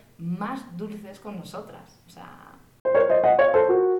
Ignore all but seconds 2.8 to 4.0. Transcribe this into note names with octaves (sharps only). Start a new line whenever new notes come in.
C5
A#4 C#5
C5 D#5
D#5 F#5
C#5 F5
A4 C5
F#4 A#4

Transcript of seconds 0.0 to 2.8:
más dulces con nosotras. O sea,